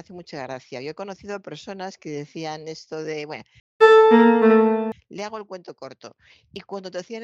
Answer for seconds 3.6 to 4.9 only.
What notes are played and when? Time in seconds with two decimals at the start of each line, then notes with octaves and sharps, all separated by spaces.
3.81 A4
4.11 A#3
4.42 A3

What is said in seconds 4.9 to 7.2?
le hago el cuento corto. Y cuando te hacían